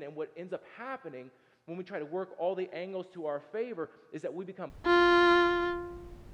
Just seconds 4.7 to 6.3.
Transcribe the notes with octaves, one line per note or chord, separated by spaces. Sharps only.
F4